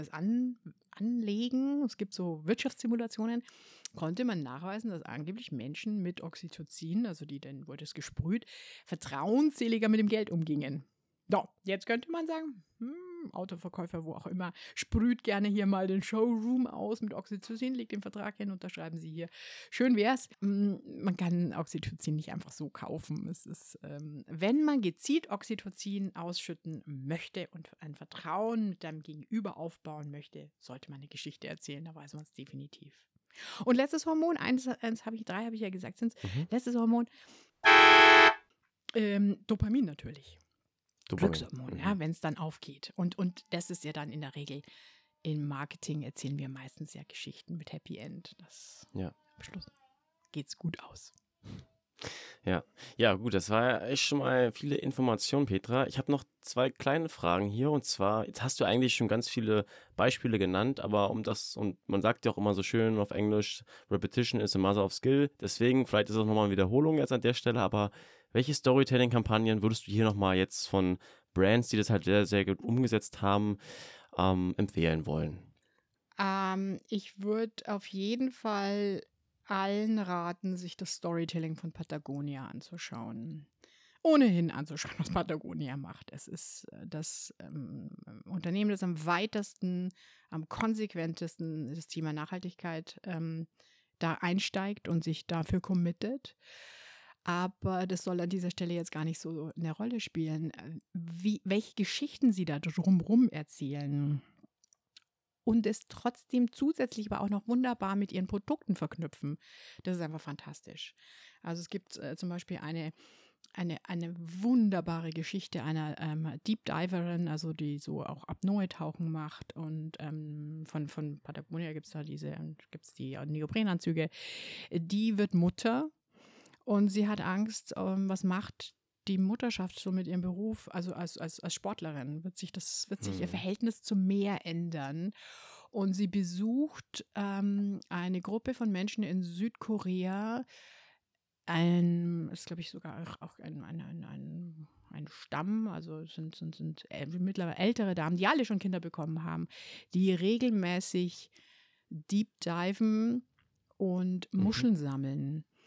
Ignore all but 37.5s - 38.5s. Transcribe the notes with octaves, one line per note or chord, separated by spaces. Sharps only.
E4 F#4 G#4 A4 G5 G#5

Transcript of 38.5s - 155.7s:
ähm, Dopamin natürlich. Glückshormon, Mhm. ja, wenn es dann aufgeht. Und, und das ist ja dann in der Regel, im Marketing erzählen wir meistens ja Geschichten mit Happy End. Das Ja. am Schluss geht's gut aus. Ja. ja, gut, das war ja echt schon mal viele Informationen, Petra. Ich habe noch zwei kleine Fragen hier und zwar, jetzt hast du eigentlich schon ganz viele Beispiele genannt, aber um das, und man sagt ja auch immer so schön auf Englisch, Repetition is a mother of skill. Deswegen, vielleicht ist das nochmal eine Wiederholung jetzt an der Stelle, aber welche Storytelling-Kampagnen würdest du hier nochmal jetzt von Brands, die das halt sehr, sehr gut umgesetzt haben, ähm, empfehlen wollen? Ähm, ich würde auf jeden Fall allen raten, sich das Storytelling von Patagonia anzuschauen. Ohnehin anzuschauen, was Patagonia macht. Es ist äh, das ähm, Unternehmen, das am weitesten, am konsequentesten das Thema Nachhaltigkeit ähm, da einsteigt und sich dafür committet. Aber das soll an dieser Stelle jetzt gar nicht so eine Rolle spielen. Wie, welche Geschichten sie da drumherum erzählen und es trotzdem zusätzlich aber auch noch wunderbar mit ihren Produkten verknüpfen. Das ist einfach fantastisch. Also es gibt äh, zum Beispiel eine, eine, eine wunderbare Geschichte einer ähm, Deep Diverin, also die so auch Apnoe-Tauchen macht und ähm, von, von Patagonia gibt es da diese, gibt es die Neoprenanzüge. Die wird Mutter und sie hat Angst, ähm, was macht die Mutterschaft so mit ihrem Beruf, also als, als, als Sportlerin, wird sich das, wird sich ihr Hm. Verhältnis zum Meer ändern. Und sie besucht ähm, eine Gruppe von Menschen in Südkorea, ein, ist glaube ich sogar auch, ein, ein, ein, ein, ein Stamm, also sind, sind, sind äh, mittlerweile ältere Damen, die alle schon Kinder bekommen haben, die regelmäßig Deep Diven und Mhm. Muscheln sammeln.